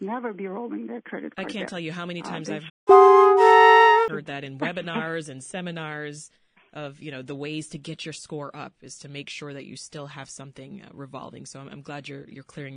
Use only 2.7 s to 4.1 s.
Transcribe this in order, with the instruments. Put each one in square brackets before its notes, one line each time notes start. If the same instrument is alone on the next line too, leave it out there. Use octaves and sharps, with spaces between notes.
[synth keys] G4 F#5 D#6 [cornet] G#4 [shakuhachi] C6
[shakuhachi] A4 [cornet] A#5